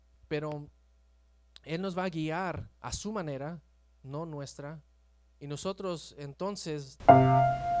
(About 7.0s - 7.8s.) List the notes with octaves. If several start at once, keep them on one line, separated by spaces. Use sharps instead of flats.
C3 F5